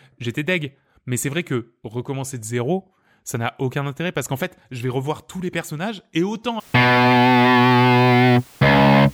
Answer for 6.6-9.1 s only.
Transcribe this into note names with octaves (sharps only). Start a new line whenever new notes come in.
B2
C#2